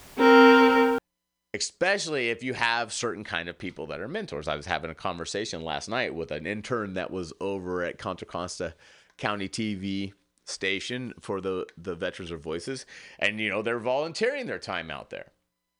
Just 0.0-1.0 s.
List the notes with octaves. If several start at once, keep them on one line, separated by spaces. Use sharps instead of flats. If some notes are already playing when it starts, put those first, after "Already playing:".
C4 A#4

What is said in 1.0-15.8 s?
Especially if you have certain kind of people that are mentors. I was having a conversation last night with an intern that was over at Contra Costa County TV station for the the Veterans of Voices, and you know they're volunteering their time out there.